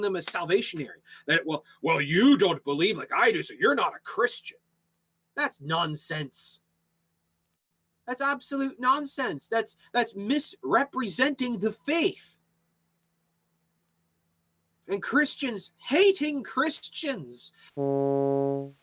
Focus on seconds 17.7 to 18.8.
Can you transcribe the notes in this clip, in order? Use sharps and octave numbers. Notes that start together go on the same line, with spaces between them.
C#3